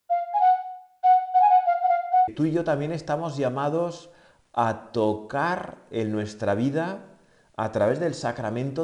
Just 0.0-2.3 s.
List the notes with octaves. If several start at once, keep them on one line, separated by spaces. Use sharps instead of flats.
F5
G#5
F#5
F#5
F#5
G#5
F#5
F5
F#5
F5
F#5